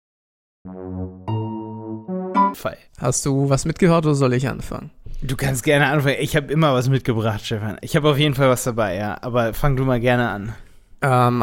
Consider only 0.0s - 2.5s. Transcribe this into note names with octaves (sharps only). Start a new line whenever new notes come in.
F#2
A2 A#5
F#3
G3 C#4 D5 B5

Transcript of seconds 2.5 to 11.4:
Fall. Hast du was mitgehört oder soll ich anfangen? Du kannst gerne anfangen. Ich habe immer was mitgebracht, Stefan. Ich habe auf jeden Fall was dabei, ja. Aber fang du mal gerne an. Ähm,